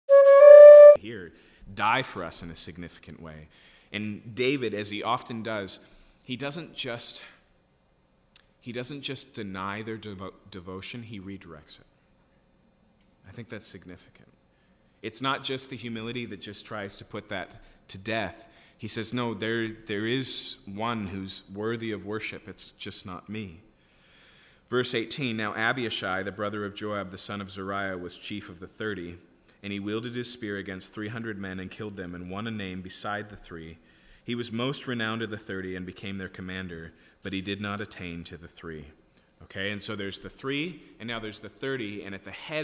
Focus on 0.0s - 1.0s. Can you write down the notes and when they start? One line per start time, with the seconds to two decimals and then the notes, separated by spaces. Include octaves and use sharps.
0.09 C#5
0.25 C#5
0.40 D5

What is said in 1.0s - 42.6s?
here, die for us in a significant way. And David, as he often does, he doesn't just he doesn't just deny their devo- devotion, he redirects it. I think that's significant. It's not just the humility that just tries to put that to death. He says, No, there, there is one who's worthy of worship. It's just not me. Verse 18 Now Abishai, the brother of Joab, the son of Zeruiah, was chief of the thirty, and he wielded his spear against 300 men and killed them, and won a name beside the three. He was most renowned of the thirty and became their commander but he did not attain to the three. Okay, and so there's the three, and now there's the 30, and at the head